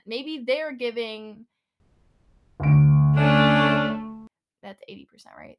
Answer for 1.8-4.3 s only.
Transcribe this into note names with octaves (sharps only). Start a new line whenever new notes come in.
D2 D7
A3 C#4 D4